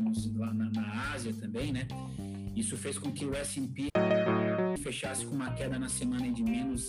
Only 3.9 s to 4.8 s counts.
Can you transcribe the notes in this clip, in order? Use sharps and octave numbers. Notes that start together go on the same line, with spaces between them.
A2 F#3 D#5
D#5
A2 F#3
F#3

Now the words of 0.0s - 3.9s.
nos, lá na, na Ásia também, né? Isso fez com que o S&P